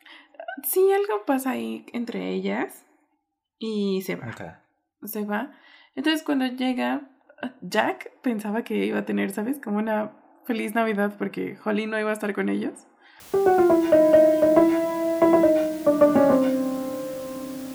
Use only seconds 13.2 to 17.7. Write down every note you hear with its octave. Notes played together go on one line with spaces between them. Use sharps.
G4
F#4
F4
E4
D#4
D#4
D#4
E4
E4
E4
D#4
D4
D4
C#4
C4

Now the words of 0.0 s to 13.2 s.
Sí, algo pasa ahí entre ellas y se va. Se va. Entonces cuando llega, Jack pensaba que iba a tener, ¿sabes? Como una feliz Navidad porque Holly no iba a estar con ellos.